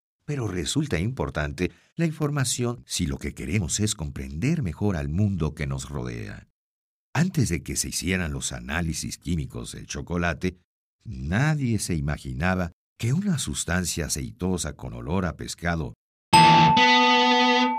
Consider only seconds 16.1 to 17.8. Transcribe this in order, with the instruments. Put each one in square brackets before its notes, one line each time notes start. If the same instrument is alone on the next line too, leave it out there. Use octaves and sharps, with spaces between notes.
[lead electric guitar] D#2 E3 [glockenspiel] A5
[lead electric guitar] B3